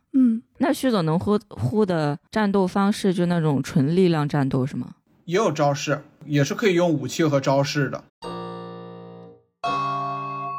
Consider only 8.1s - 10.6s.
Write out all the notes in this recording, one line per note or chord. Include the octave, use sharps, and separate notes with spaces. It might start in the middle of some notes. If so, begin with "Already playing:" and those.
A#1 A#5
G2 C#3 E5 F5 C#6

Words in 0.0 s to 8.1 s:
嗯。那须佐能乎乎的战斗方式就那种纯力量战斗是吗？也有招式，也是可以用武器和招式的。